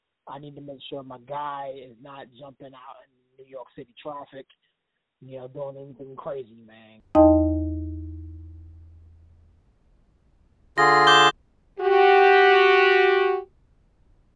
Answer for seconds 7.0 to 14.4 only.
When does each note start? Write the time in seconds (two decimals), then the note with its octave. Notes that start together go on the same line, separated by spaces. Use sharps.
7.15 E2 D#4 D#5 G5 A5 C6
10.78 D3 F4 G#4 A#6
11.07 D6 G6 G7
11.80 F#4 G4